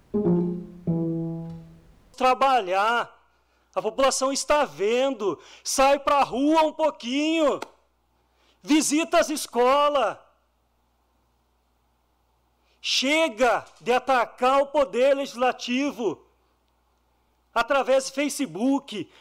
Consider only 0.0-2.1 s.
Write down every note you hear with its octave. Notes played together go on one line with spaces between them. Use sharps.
G#3
F3
E3